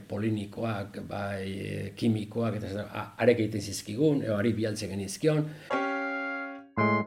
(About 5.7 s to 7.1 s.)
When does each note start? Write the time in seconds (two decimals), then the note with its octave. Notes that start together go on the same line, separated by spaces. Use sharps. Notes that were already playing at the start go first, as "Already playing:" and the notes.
5.71 C#4 G4 C#5 F5
6.78 A2 G#3 C6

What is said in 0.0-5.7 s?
polinikoak, bai kimikoak, eta zer- a- arek egiten zizkigun, edo ari bialtzen genizkion,